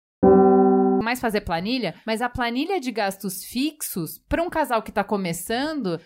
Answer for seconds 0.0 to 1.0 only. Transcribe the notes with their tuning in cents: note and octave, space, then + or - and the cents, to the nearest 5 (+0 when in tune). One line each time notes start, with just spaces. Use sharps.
G3 -20 B3 +45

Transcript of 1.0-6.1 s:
mais fazer planilha, mas a planilha de gastos fixos para um casal que tá começando